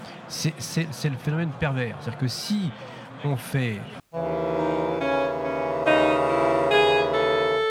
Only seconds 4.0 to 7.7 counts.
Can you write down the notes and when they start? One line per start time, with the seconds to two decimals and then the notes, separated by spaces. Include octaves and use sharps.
4.14 D#2 C#3 E3
4.57 D#4
5.00 D#2 C#3 E3 C#4
5.43 C#4
5.85 D#2 C#3 E3 D#4
6.29 E4
6.71 D#2 C#3 E3 G#4
7.14 A4